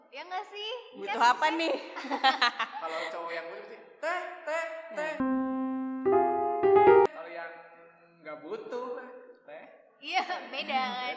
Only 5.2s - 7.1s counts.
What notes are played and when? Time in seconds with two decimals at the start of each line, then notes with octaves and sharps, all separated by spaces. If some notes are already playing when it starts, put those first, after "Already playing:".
Already playing: C4
6.05 G4
6.12 F4 G#4
6.63 G4
6.76 G#4
6.87 G4 A#4